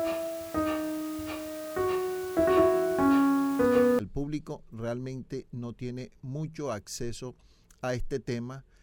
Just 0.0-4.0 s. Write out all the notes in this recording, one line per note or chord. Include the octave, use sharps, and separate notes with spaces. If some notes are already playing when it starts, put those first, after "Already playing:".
Already playing: E4
D#4
F#4
E4
F#4
E4
C#4
B3
B3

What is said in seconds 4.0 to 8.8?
El público realmente no tiene mucho acceso a este tema